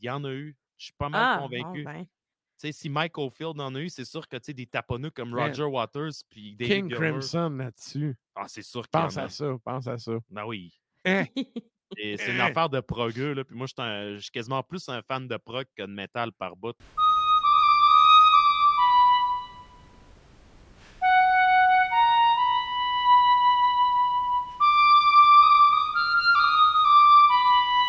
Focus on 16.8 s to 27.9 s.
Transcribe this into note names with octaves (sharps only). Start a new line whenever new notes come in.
D#6
D6
D#6
D6
D#6
D6
B5
F#5
A#5
B5
D6
D#6
D6
D#6
F6
F6
D6
D#6
D#6
D6
B5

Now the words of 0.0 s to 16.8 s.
Il y en a eu. Je suis pas mal Ah, convaincu. ben. Tu sais, si Mike Oldfield en a eu, c'est sûr que tu sais, des taponneux comme Man. Roger Waters puis David King Crimson là-dessus. Ah, c'est sûr qu'il y en Pense a. à ça, pense à ça. Ah oui. Hein? Et c'est une affaire de progueux, là. Puis moi, je suis quasiment plus un fan de prog que de métal par bout.